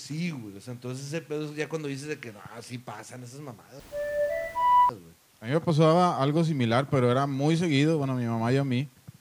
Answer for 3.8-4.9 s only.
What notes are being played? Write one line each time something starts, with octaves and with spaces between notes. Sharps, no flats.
D5
E5
B5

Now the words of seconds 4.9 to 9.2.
güey. A mí me pasaba algo similar, pero era muy seguido, bueno, a mi mamá y a mí,